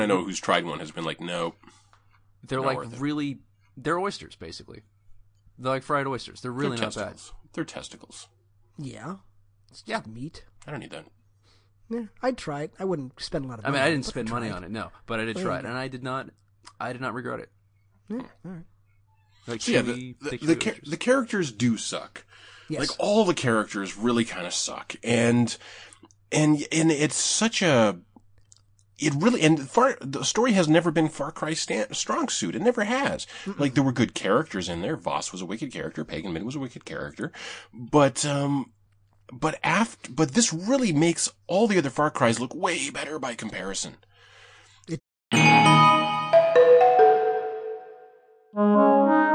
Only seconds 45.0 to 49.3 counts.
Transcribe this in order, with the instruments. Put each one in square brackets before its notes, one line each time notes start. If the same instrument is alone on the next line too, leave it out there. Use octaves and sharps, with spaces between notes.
[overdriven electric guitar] A#2 D#3 [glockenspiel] C#7 D#7 F#7
[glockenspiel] G#5
[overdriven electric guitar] D#5 [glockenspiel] B5 F#7
[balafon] E5
B4
F#5
A4
[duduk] G#3
C#4
D#4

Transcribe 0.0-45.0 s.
I know who's tried one has been like, no. They're Not like worth it. really, they're oysters basically. They're like fried oysters. They're really they're not bad. They're testicles. yeah, it's Yeah. just meat. I don't need that. Yeah, I'd try it. I wouldn't spend a lot of I mean, I didn't spend money on it, no, but I did try it, and I did not, I did not regret it. Yeah, all right. Like So yeah, the the, the, chewy char- oysters. the characters do suck. Yes. Like all the characters really kind of suck, and and and it's such a it really and far the story has never been Far Cry stand, strong suit. It never has. Like there were good characters in there. Vaas was a wicked character. Pagan Min was a wicked character, but um, but after but this really makes all the other Far Cries look way better by comparison. It